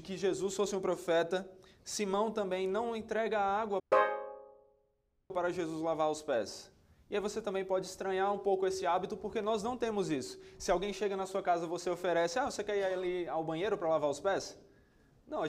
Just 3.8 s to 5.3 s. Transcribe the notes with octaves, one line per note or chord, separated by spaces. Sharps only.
G#4 C5 C#5 D#5